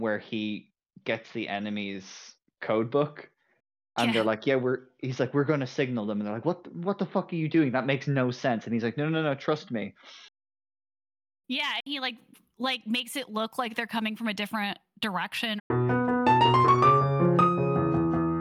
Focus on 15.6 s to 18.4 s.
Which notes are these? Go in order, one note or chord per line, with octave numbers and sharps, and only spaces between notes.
B2
B3
B3
B2 A5
B2 A#5
C6
B2 C#6
C#3 D6
C#3
F3
F3 D#6
C#3
E2
E2
E2